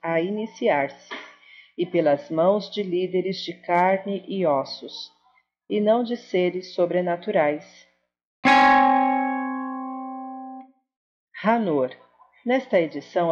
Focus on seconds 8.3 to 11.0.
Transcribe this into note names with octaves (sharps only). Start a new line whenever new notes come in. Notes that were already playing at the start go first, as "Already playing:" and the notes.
C4 C#5 G#5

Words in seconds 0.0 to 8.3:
a iniciar-se e pelas mãos de líderes de carne e ossos, e não de seres sobrenaturais.